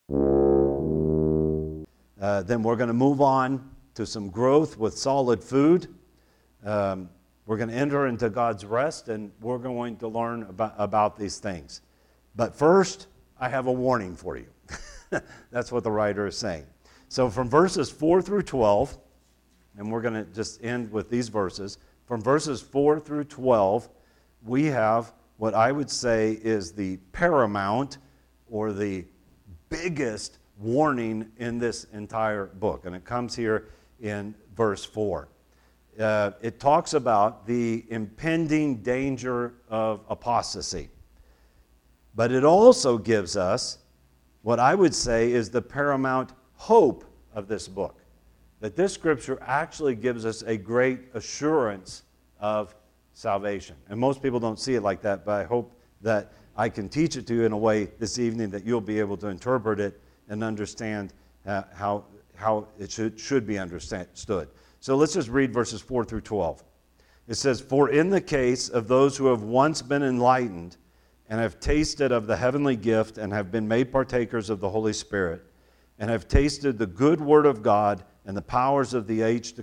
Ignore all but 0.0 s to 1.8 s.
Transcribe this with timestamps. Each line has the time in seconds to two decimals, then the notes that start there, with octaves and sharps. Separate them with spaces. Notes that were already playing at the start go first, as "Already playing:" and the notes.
0.11 C#2
0.77 D#2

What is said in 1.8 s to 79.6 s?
uh, then we're going to move on to some growth with solid food. Um, we're going to enter into God's rest, and we're going to learn about, about these things. But first, I have a warning for you. That's what the writer is saying. So, from verses 4 through 12, and we're going to just end with these verses. From verses 4 through 12, we have what I would say is the paramount or the biggest warning in this entire book. And it comes here in verse 4. Uh, it talks about the impending danger of apostasy. But it also gives us what I would say is the paramount hope of this book. That this scripture actually gives us a great assurance of salvation. And most people don't see it like that, but I hope that I can teach it to you in a way this evening that you'll be able to interpret it and understand uh, how, how it should, should be understood. So let's just read verses 4 through 12. It says, For in the case of those who have once been enlightened, and have tasted of the heavenly gift and have been made partakers of the Holy Spirit, and have tasted the good word of God and the powers of the age to